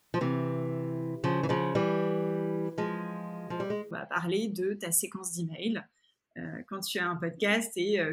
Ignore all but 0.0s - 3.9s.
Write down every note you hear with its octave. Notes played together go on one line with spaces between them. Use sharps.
F3
C3 E3
C#3 F3
E3
C#3 F3
E3 G3
F3 G#3
F3
G3
G#3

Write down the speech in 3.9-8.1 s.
va parler de ta séquence d'email euh, quand tu as un podcast et euh,